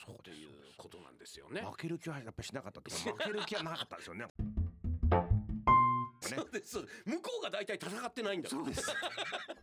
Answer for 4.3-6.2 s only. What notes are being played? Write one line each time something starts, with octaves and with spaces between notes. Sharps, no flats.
G#2
F2
E2
E2
F2
G#2
A2
B2 C6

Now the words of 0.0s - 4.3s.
っていうことなんですよね。負ける気はやっぱりしなかったとか負ける気はなかったですよねね。